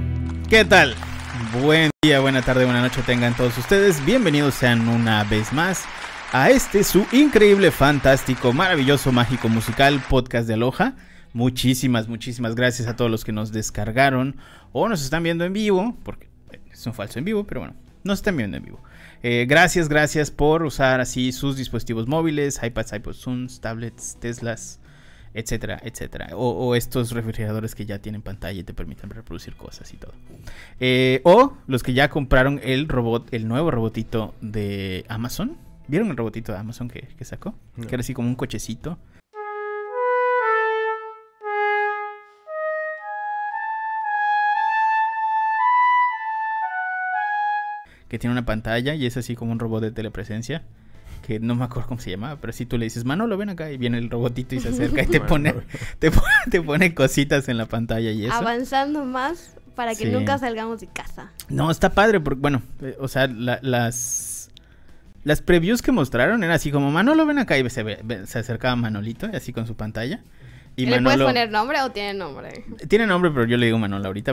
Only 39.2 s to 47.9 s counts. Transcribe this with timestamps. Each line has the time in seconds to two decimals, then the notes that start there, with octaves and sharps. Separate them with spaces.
39.36 G#4
39.89 B4
40.41 A4
41.43 G#4
42.48 D#5
43.00 G#5
43.52 A5
44.04 G#5
44.55 A5
45.08 A5
45.59 B5
46.12 A5
46.63 F#5
47.14 G#5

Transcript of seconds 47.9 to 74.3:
que tiene una pantalla y es así como un robot de telepresencia. Que no me acuerdo cómo se llamaba, pero si tú le dices, Manolo, ven acá, y viene el robotito y se acerca y te pone, te pone, te pone cositas en la pantalla y eso. Avanzando más para que Sí. nunca salgamos de casa. No, está padre, porque, bueno, eh, o sea, la- las las previews que mostraron era así como Manolo, ven acá y se, ve- ve- se acercaba Manolito, y así con su pantalla. Y ¿Le puedes poner nombre o tiene nombre? tiene nombre, pero yo le digo Manolo ahorita.